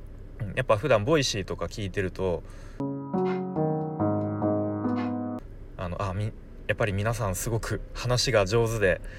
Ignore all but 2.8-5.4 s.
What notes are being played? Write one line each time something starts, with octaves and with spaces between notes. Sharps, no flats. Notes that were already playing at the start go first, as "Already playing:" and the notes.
Already playing: C#3
F#3
D#3
G#2
G#2
B3